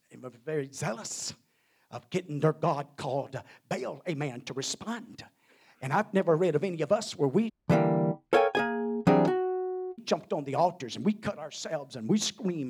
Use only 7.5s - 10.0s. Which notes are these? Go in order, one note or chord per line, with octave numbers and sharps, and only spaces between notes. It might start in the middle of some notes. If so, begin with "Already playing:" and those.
D3 E3 G3 A#3
A4 A#4 C#5 F5 G5 G#5
A#3 G#4 G#5
E3 F#3 G3 C4 D4 G#4
F#4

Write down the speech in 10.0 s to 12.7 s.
jumped on the altars and we cut ourselves and we scream